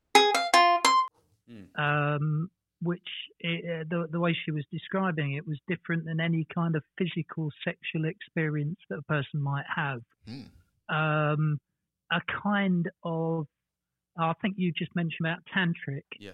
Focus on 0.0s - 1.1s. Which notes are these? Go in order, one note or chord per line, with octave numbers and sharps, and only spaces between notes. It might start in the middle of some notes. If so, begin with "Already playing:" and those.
G#4
F5
F4
C6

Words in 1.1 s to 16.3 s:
um, which it, uh, the the way she was describing it was different than any kind of physical sexual experience that a person might have um, a kind of I think you just mentioned about tantric, Yes.